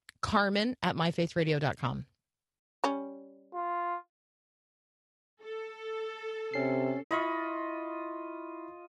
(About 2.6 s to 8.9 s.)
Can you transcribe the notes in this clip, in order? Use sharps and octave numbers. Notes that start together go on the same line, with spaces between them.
G3 C#4
F4
A4
C3 C#4 C7
E4 F4 D#5 B5 C#6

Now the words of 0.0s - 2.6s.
carmen at myfaithradio.com.